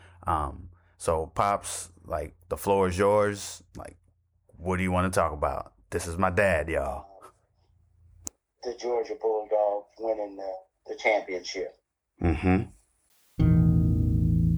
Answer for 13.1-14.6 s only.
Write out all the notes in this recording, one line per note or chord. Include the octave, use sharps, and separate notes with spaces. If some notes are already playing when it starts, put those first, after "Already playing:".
A1 E2 B2 D#3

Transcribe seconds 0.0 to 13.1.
Um, so pops, like the floor is yours. Like, what do you want to talk about? This is my dad, y'all. the Georgia Bulldogs winning the, the championship. Mm-hmm.